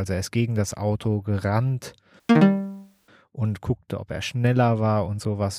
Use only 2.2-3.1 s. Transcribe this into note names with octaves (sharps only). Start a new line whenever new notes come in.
A#3
D#3
G3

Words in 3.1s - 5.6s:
und guckte, ob er schneller war und sowas.